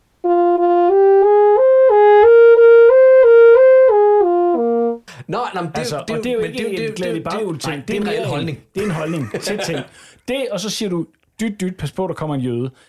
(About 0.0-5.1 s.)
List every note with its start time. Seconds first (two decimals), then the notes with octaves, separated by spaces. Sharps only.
0.25 F4
0.59 F4
0.91 G4
1.25 G#4
1.58 C5
1.91 G#4
2.24 A#4
2.57 A#4
2.90 C5
3.24 A#4
3.57 C5
3.91 G#4
4.23 F4
4.57 A#3